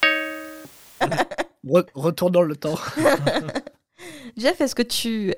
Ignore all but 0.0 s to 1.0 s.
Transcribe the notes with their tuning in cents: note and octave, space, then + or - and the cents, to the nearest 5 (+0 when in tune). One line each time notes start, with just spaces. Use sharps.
D#4 +10 C#5 +0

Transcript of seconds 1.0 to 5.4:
Re- retourne dans le temps. Jeff, est-ce que, tu...